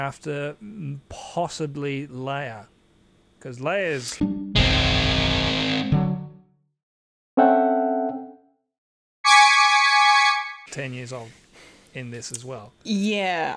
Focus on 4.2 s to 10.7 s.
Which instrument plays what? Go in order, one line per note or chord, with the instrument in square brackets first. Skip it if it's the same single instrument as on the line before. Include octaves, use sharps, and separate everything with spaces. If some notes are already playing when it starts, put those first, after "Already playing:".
[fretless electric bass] G3 D4
[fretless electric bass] F#1 B1 E2 [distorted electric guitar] G#3 C4
[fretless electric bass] D3 F#3
[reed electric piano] C4 C#4 A4 E5 F#5 G5
[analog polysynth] G#5 C#6 D6 G#6 B6 C#7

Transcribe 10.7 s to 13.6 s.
ten years old in this as well. Yeah,